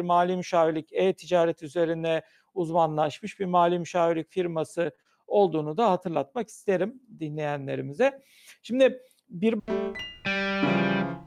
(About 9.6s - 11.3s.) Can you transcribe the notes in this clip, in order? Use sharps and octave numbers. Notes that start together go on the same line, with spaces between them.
G3 A3
B6 F7
G3
C#3 E3 F3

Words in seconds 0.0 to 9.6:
mali müşavirlik, e-ticaret üzerine uzmanlaşmış bir mali müşavirlik firması olduğunu da hatırlatmak isterim dinleyenlerimize. Şimdi bir